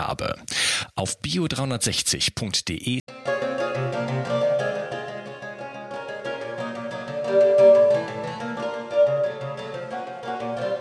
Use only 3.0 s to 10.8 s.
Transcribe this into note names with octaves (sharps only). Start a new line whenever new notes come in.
C4
F4 G#4 C#5
C4
F4 G#4 C#5
C3
F3 A#3 D4
C3
F3 A#3 D4
D#3
G#3 C4 F4
D#3
G#3 C4 F4
G#3
C#4 F4
G#3
C#4 F4
G#3
C#4 F4 A#4
G#3
C#4 F4 A#4
A#2
F#3 A#3 D#4
A#2
F#3 A#3 D#4
D3
G3 A#3
D3
G3 A#3
A2
E3 A3
A2
E3 A3
A#3
D4
F4 A#4
A#3
D4 F4 A#4
C#3
F#3 A3
C#3
F#3 A3
F3
A#3 C#4 F#4
F3
A#3 C#4 F#4
A#2
G3 C4 F4